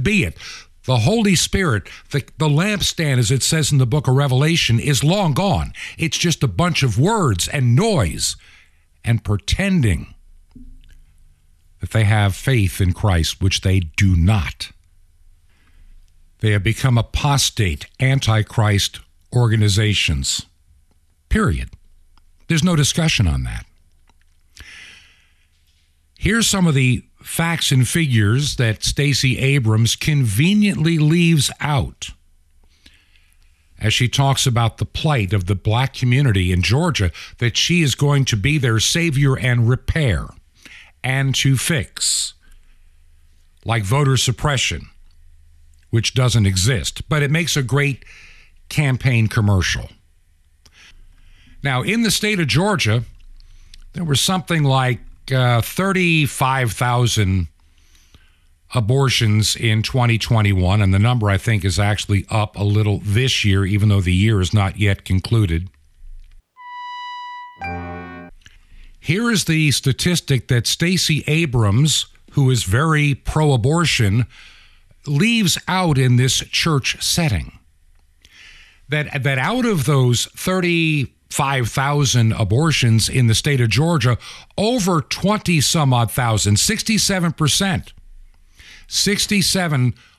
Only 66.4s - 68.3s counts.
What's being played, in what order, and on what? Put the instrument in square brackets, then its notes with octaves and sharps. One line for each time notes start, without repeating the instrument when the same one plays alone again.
[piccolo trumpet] B5
[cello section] F2 [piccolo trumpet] F#4 [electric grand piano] G5 D7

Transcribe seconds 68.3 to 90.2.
Here is the statistic that Stacey Abrams, who is very pro abortion, leaves out in this church setting. That, that out of those 35,000 abortions in the state of Georgia, over 20 some odd thousand, 67%, 67